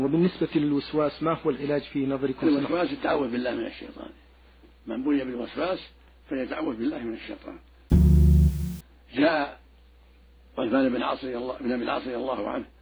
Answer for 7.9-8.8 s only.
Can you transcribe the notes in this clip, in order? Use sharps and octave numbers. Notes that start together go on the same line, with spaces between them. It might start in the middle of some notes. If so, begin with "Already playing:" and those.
D2 F3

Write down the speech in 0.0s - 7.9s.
وبالنسبة للوسواس ما هو العلاج في نظركم؟ الوسواس التعوذ بالله من الشيطان. من بني بالوسواس فليتعوذ بالله من الشيطان.